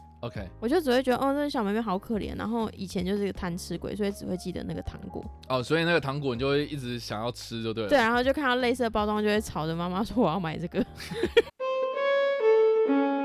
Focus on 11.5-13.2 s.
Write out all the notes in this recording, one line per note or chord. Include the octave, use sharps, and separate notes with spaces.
C5
C#5
A4
C#4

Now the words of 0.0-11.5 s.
，OK 我就只会觉得哦，这小妹妹好可怜。然后以前就是一个贪吃鬼，所以只会记得那个糖果。哦，所以那个糖果你就会一直想要吃，就对了。对，然后就看到类似的包装，就会吵着妈妈说我要买这个。